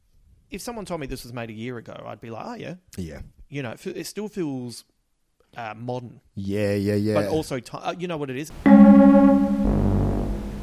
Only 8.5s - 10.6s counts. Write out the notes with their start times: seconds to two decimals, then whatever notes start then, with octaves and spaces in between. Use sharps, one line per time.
8.66 G3 G#3 C#4
9.64 G1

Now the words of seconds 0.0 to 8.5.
if someone told me this was made a year ago, I'd be like, oh yeah, Yeah. you know, it, it still feels uh, modern, Yeah, yeah, yeah. but also ti uh, you know what it is.